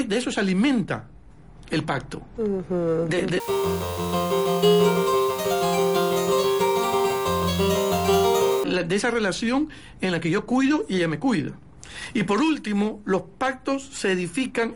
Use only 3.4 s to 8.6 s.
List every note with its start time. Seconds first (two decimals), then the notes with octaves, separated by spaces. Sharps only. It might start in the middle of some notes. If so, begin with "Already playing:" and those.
Already playing: A#4
3.48 C3
3.64 F2
3.81 F2
3.98 F2
4.13 F3
4.30 C3
4.46 F3
4.63 F3 G#4
4.80 C3 A#4
4.95 C3
5.07 C5
5.12 C3
5.29 C3
5.39 D#5
5.45 C3
5.50 F5
5.61 F3 G#5
5.73 C3 G5
5.94 F3 F5
6.11 C3
6.16 D#5
6.28 C3 C5
6.38 C3 C#5
6.59 C3 A#4
6.76 A#3
6.82 G4
6.92 C3
7.04 G4
7.09 C3
7.26 F2 C5
7.42 F2
7.47 C#5
7.59 G3
7.70 C3 D#5
7.91 F2 F5
8.05 G3 G5
8.13 F5
8.24 A#3
8.35 D#5
8.41 C3